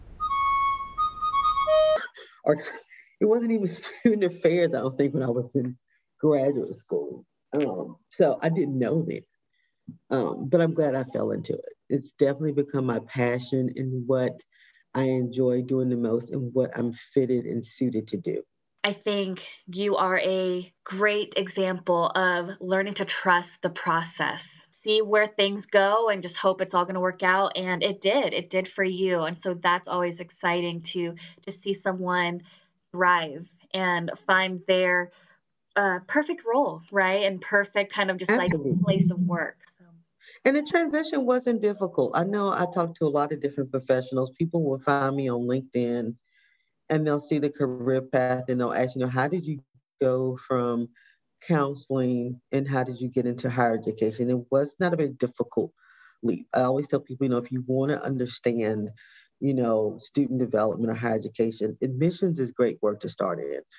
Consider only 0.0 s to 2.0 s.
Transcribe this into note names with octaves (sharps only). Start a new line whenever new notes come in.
D#6
C#6
D#6
D#6
C#6
D#6
C#6
D#5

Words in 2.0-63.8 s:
or it wasn't even student affairs. I don't think when I was in graduate school. Um, so I didn't know that. Um, but I'm glad I fell into it. It's definitely become my passion and what I enjoy doing the most and what I'm fitted and suited to do. I think you are a great example of learning to trust the process. See where things go and just hope it's all going to work out and it did. It did for you. And so that's always exciting to to see someone thrive and find their uh, perfect role, right? And perfect kind of just Absolutely. like place of work. And the transition wasn't difficult. I know I talked to a lot of different professionals. People will find me on LinkedIn and they'll see the career path and they'll ask, you know, how did you go from counseling and how did you get into higher education? It was not a very difficult leap. I always tell people, you know, if you want to understand, you know, student development or higher education, admissions is great work to start in